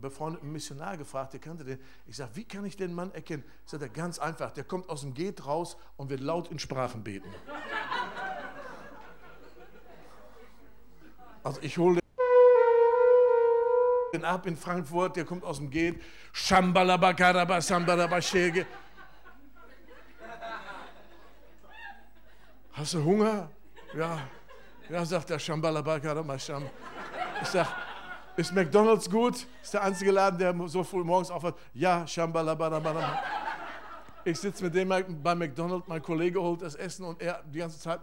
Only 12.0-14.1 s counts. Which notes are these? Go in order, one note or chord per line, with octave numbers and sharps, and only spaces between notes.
B4
A#4
B4
A#4
B4